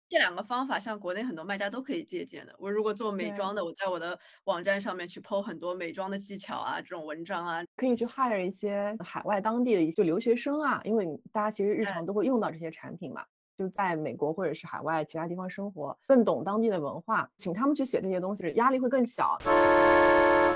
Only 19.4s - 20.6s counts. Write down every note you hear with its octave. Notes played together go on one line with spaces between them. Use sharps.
D#4 F4 A4 C#5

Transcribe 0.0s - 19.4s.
这两个方法，像国内很多卖家都可以借鉴的。我如果做美妆的，我在我的网站上面去剖很多美妆的技巧啊，这种文章啊，可以去 hire 一些海外当地的一些留学生啊，因为大家其实日常都会用到这些产品嘛。就在美国或者是海外其他地方生活，更懂当地的文化，请他们去写这些东西，压力会更小。